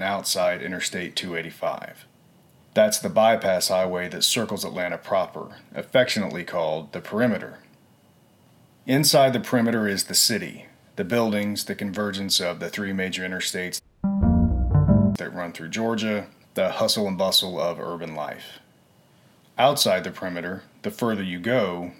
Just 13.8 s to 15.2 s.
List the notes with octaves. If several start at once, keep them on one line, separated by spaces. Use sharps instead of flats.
G3
D1 F2 A#3
B1
F#2 D3
G#2 G3 A3